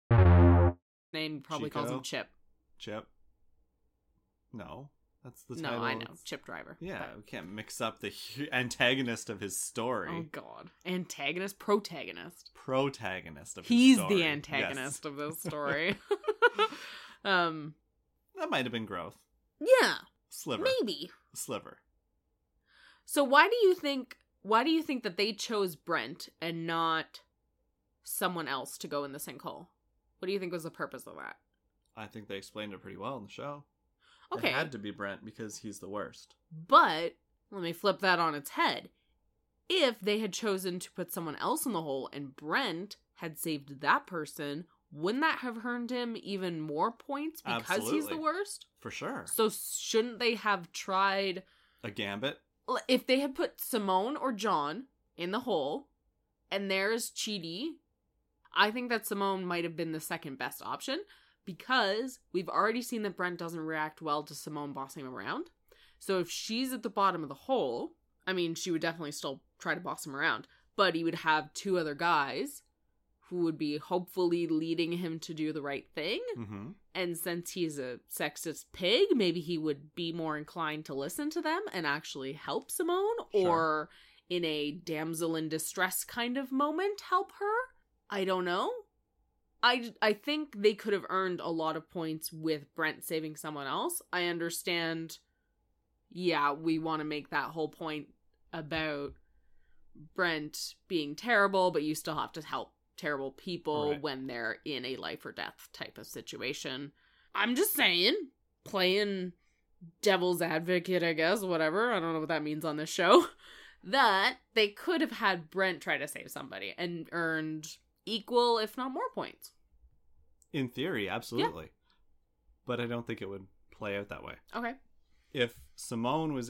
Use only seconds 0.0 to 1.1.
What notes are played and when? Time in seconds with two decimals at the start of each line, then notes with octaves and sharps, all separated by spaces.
0.11 A#2
0.18 F#2
0.25 F2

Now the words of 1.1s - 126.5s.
name? He probably calls him Chip. Chip. No, that's the title. No. I know, It's- Chip Driver. Yeah, but- we can't mix up the hu- antagonist of his story. Oh God, antagonist, protagonist. Protagonist of his He's the Yes. antagonist of this story. um, That might have been growth. yeah, Sliver. maybe. Sliver. So why do you think? Why do you think that they chose Brent and not someone else to go in the sinkhole? What do you think was the purpose of that? I think they explained it pretty well in the show. Okay, It had to be Brent because he's the worst. But let me flip that on its head. If they had chosen to put someone else in the hole and Brent had saved that person, wouldn't that have earned him even more points because he's the worst? For sure. So shouldn't they have tried A gambit. If they had put Simone or John in the hole and there's Chidi, I think that Simone might have been the second best option because we've already seen that Brent doesn't react well to Simone bossing him around. So if she's at the bottom of the hole, I mean, she would definitely still try to boss him around, but he would have two other guys who would be hopefully leading him to do the right thing. Mm-hmm. And since he's a sexist pig, maybe he would be more inclined to listen to them and actually help Simone, Sure. or in a damsel in distress kind of moment, help her. I don't know. I, I think they could have earned a lot of points with Brent saving someone else. I understand, yeah, we want to make that whole point about Brent being terrible, but you still have to help terrible people Right. when they're in a life or death type of situation. I'm just saying, playing devil's advocate, I guess, whatever. I don't know what that means on this show. That they could have had Brent try to save somebody and earned equal, if not more points. In theory, absolutely. But I don't think it would play out that way. Okay. If Simone was